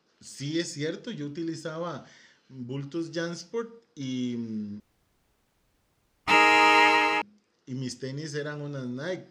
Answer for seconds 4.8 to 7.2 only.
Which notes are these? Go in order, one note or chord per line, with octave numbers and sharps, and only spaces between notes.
D#4 G#4 A#4 G#5 C6 E6